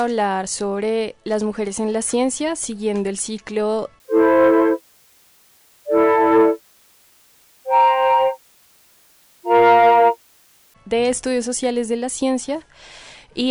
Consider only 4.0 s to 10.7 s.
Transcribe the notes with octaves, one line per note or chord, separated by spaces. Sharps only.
E4 A4 C5
E4 A4 D5
C5 G5 A#5
F4 A#4 F5 A#5